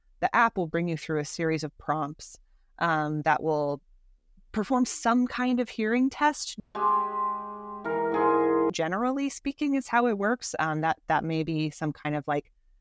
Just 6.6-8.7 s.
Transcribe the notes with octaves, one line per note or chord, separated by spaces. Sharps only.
G#3 G4
E3 A#4
G#2 G#4 C6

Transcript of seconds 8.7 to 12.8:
Generally speaking, is how it works. Um, that that may be some kind of like